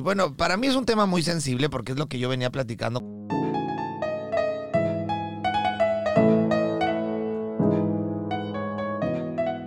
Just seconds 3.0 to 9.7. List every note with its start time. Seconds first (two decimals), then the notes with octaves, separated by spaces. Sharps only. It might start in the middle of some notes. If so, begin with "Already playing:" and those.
Already playing: G#2
3.30 C#3 E3 A3 D#4 F#4 A5
3.54 G#5
3.68 G#5
3.78 A5
4.02 D#5
4.32 E5
4.37 D#5
4.73 G#2 E3 G#3 E5
5.09 G#5
5.44 F#5
5.54 G#5
5.65 F#5
5.80 E5
6.06 D#5
6.16 A2 E3 A3 E5
6.51 D#5
6.81 F#5
6.87 E5
7.59 G#2 E3 G#3 D#4
8.31 F#5
8.54 C#5
8.78 C#5
9.02 E3 B3 F#4 D#5
9.38 E5
9.46 F#5